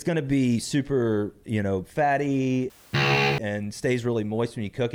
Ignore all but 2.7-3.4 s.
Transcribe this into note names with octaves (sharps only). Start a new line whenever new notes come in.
C#2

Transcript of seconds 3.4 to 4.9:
and stays really moist when you cook